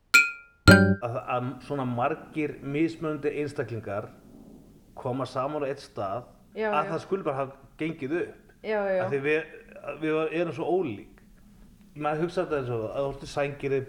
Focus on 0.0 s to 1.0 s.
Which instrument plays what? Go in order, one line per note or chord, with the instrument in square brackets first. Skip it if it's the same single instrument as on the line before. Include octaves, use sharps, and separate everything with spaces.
[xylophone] F6 D7 D#7
[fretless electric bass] G2 F#3 G3 [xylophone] F6 G6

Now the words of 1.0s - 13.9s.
að, að svona margir mismunandi einstaklingar koma saman á eitt stað Já, að já. það skulle bara hafa gengið upp. já, Af því við, að við erum svo ólík. Maður hugsa þetta eins og að ertu sængirið,